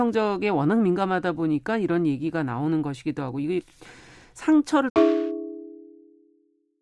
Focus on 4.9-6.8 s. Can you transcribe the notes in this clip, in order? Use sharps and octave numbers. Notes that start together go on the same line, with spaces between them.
D4 E4 G#4 E5 C#6